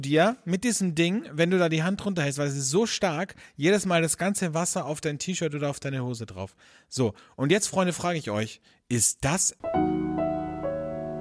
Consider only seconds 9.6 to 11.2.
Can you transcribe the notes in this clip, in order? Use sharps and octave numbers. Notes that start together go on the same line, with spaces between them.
E5
D#2 D#3 F#3 F#5
E5
C#5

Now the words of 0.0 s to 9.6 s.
dir mit diesem Ding, wenn du da die Hand runterhältst, weil es ist so stark, jedes Mal das ganze Wasser auf dein T-Shirt oder auf deine Hose drauf. So, und jetzt, Freunde, frage ich euch, ist das